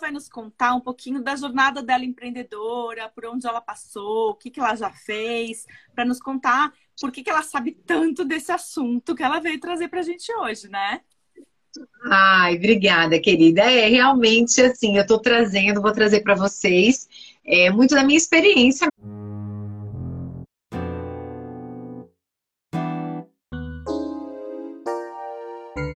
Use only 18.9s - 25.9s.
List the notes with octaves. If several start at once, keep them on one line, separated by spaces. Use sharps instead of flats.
G#2
F1
F2 B2 B3 C4 D4
E3 G3 B3 D4 E4
D#2 B3 F#6
C#4 D#4 E4 G#4 C5
F4 A#4 D5 G5 A#5
C#2 D3 B4 F6 C7 C#7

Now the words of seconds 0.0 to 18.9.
vai nos contar um pouquinho da jornada dela empreendedora, por onde ela passou, o que, que ela já fez, para nos contar por que, que ela sabe tanto desse assunto que ela veio trazer para a gente hoje, né? Ai, obrigada, querida. É realmente assim, eu estou trazendo, vou trazer para vocês é, muito da minha experiência